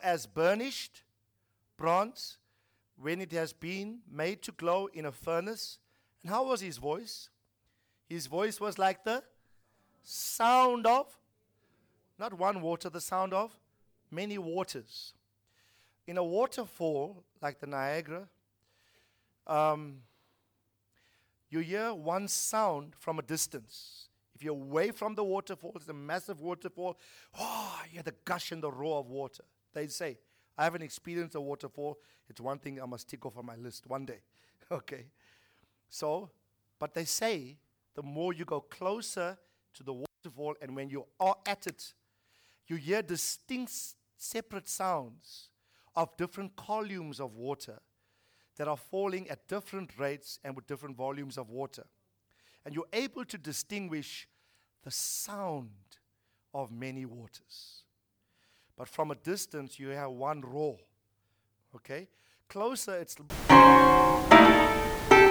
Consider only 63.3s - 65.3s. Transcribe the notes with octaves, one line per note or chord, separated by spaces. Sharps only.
D#3 C#4 F#4 C5
G3 A3 A#3 D#4 E4
A4
G4 A4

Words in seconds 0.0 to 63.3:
as burnished bronze when it has been made to glow in a furnace. And how was his voice? His voice was like the sound of, not one water, the sound of many waters. In a waterfall like the Niagara, um, you hear one sound from a distance. If you're away from the waterfall, it's a massive waterfall. Oh, you hear the gush and the roar of water. They say, I haven't experienced a waterfall. It's one thing I must tick off on my list one day. okay. So, but they say the more you go closer to the waterfall and when you are at it, you hear distinct separate sounds of different columns of water that are falling at different rates and with different volumes of water. And you're able to distinguish the sound of many waters. But from a distance, you have one roar. Okay? Closer, it's,